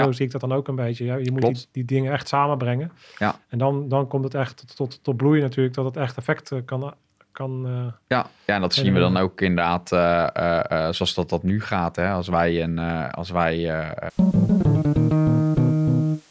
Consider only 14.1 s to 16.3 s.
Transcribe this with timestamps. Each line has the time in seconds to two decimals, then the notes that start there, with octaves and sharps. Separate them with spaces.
14.19 F#3 G#3
14.34 A2 F3 G3
14.49 F#3 G#3
14.60 F3
14.65 A2 D3 E3
14.75 D#3
14.85 D3
14.96 A#2 D#3
15.11 D#3
15.27 A#2
15.57 B2 D#3
15.87 B2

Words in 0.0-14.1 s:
zo zie ik dat dan ook een beetje. Ja, je moet die, die dingen echt samenbrengen. Ja. En dan, dan komt het echt tot, tot, tot bloeien natuurlijk, dat het echt effect kan, kan eh, Ja, ja en dat En, zien we dan ook inderdaad eh, eh, zoals dat, dat nu gaat. Hè? Als wij, een, als wij